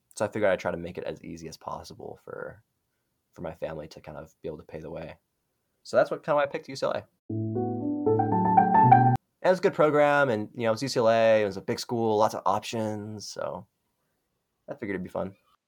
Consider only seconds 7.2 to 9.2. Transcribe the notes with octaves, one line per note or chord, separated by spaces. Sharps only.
A2
B3 F#4
D4
A2 A4
G5
F#3 A5
A5
A3 G5
A5
B2
G5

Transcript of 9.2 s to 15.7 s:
And it was a good program, and you know, it was UCLA. It was a big school, lots of options. So I figured it'd be fun.